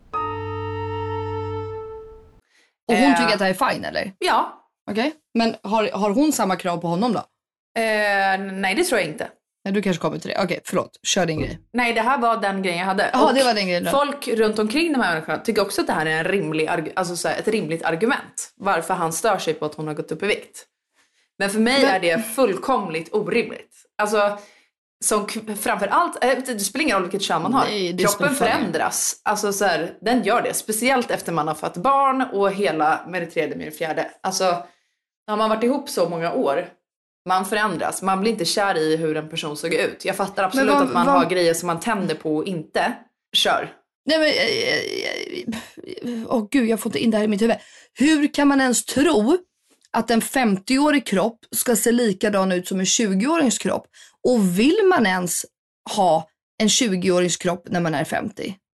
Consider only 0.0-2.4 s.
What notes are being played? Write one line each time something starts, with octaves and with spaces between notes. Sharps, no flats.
G2 A4 A#5 D#6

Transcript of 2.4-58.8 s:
Och hon Eh. tycker att det här är fine eller? Ja. Okej. Men har, har hon samma krav på honom då? Eh, nej det tror jag inte. Du kanske kommer till det. Okej, förlåt. Kör din grej. Nej det här var den grejen jag hade. Och det var den grejen då. Folk runt omkring de här människorna tycker också att det här är en rimlig, alltså så här, ett rimligt argument. Varför han stör sig på att hon har gått upp i vikt. Men för mig är det fullkomligt orimligt. Alltså, som, k- framför allt, eh, det spelar ingen roll vilket kön man har. Nej, Kroppen förändras. Alltså så här, den gör det. Speciellt efter man har fått barn och hela med det tredje med det fjärde. Alltså, har man varit ihop så många år, man förändras. Man blir inte kär i hur en person såg ut. Jag fattar absolut vad- att man vad- har grejer som man tänder på och inte. Kör. Nej men, eh, eh, eh, åh gud jag får inte in det här i mitt huvud. Hur kan man ens tro att en 50-årig kropp ska se likadan ut som en 20-årings kropp? Och vill man ens ha en 20-årings kropp när man är 50?